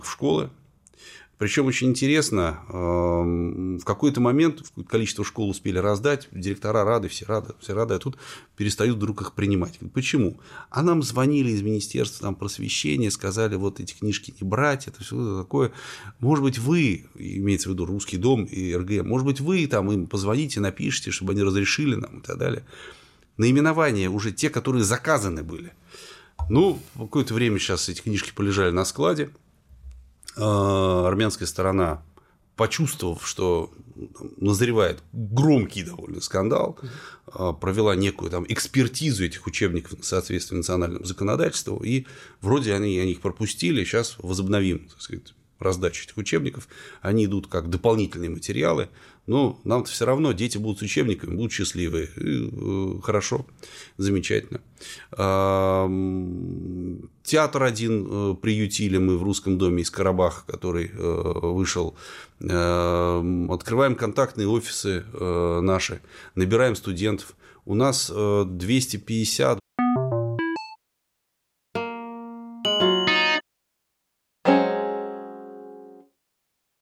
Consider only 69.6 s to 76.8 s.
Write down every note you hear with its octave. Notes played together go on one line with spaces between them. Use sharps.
B3
C3
A#2
E4
A5
A#3
G#3 F#7
F#3 F4
D#4 A6
F#3 G#3 C4 C#4 G#4